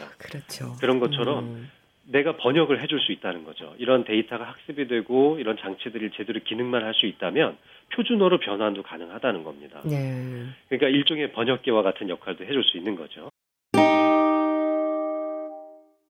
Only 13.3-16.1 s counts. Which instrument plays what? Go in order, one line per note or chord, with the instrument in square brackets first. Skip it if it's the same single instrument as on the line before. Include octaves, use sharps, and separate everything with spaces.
[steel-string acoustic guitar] D#4 G4